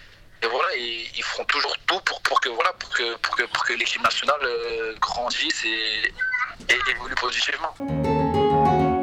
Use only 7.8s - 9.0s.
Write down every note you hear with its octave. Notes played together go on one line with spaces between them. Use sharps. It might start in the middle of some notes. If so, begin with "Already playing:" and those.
Already playing: C#4
D#2
D#3 A4
C#4
C#4 G#4
D#2
C#4 F#4
C#4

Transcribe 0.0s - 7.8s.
et voilà, et ils feront toujours tout pour, pour que voilà, pour que, pour que, pour que l'équipe nationale euh, grandisse et, et évolue positivement.